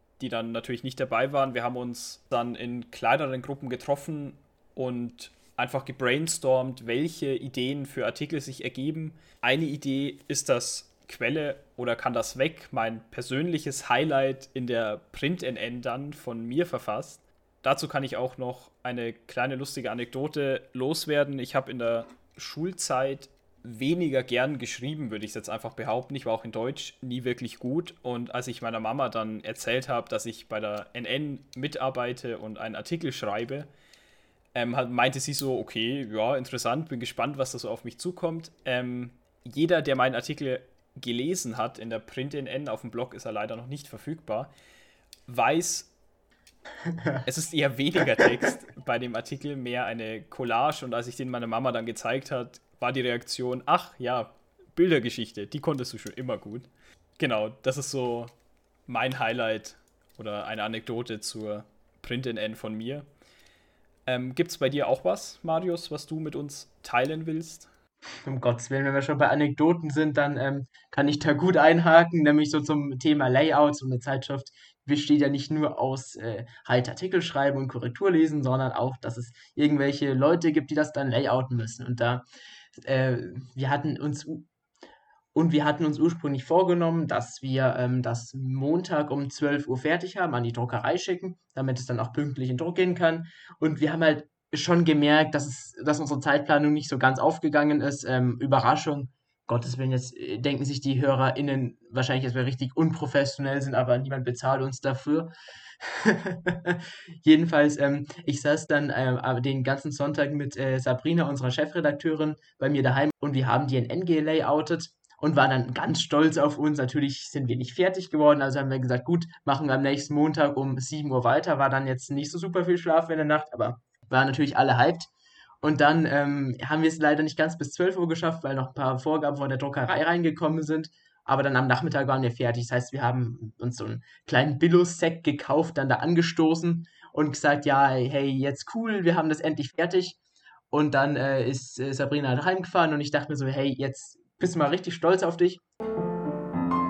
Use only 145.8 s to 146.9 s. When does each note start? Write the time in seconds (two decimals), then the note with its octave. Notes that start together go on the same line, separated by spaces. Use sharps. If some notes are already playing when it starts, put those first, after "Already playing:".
Already playing: B1 A3
145.97 F3
146.25 D3
146.53 F2
146.71 C6